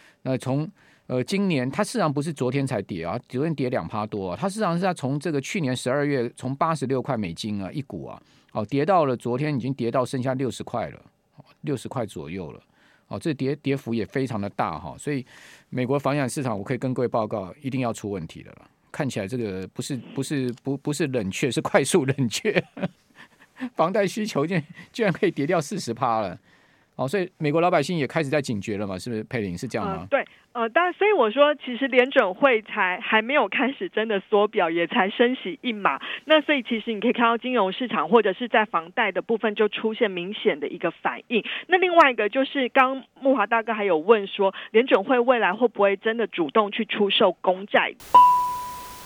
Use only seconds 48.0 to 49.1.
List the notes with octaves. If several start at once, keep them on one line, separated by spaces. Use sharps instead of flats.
B5